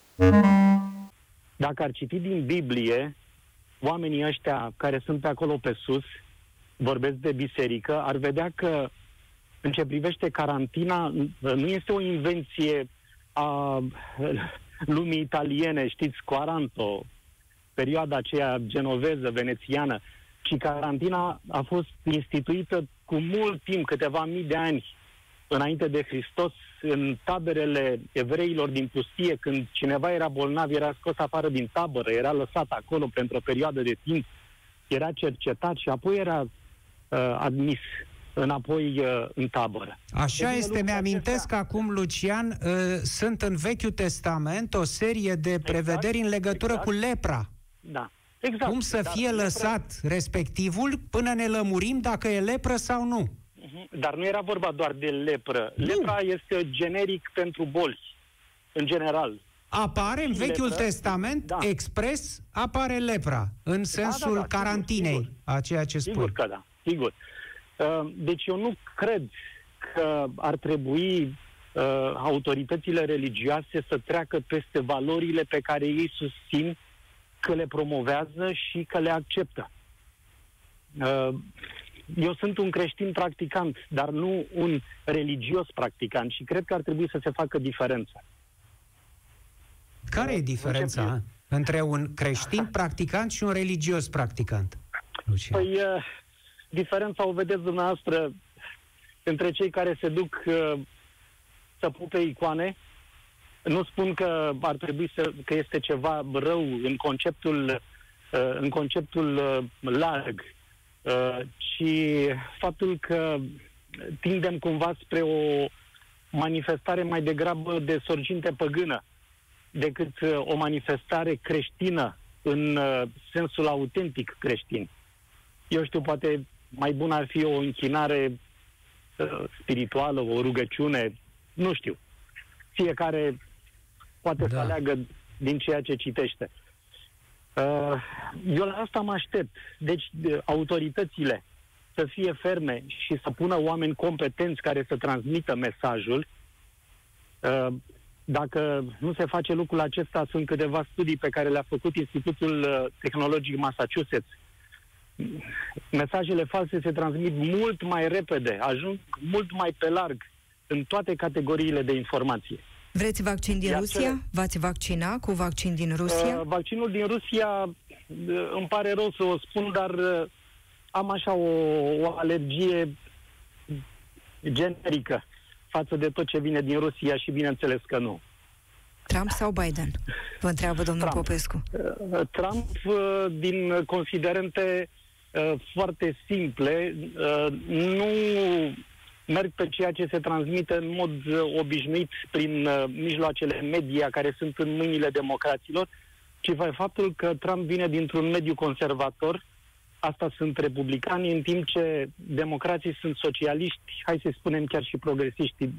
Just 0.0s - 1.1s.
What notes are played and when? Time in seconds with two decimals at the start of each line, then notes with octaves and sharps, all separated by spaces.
0.20 F#2
0.31 G#3
0.42 G3